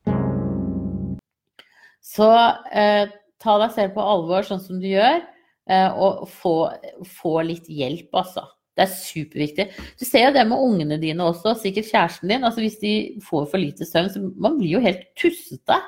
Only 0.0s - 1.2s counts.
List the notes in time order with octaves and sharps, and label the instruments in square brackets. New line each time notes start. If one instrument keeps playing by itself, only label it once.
[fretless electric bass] C2 F#2 C3 G#3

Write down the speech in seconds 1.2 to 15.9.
Så ta deg selv på alvor sånn som du gjør, og få, få litt hjelp, altså. Det er superviktig. Du ser jo det med ungene dine også, sikkert kjæresten din. altså Hvis de får for lite søvn, så man blir jo helt tussete.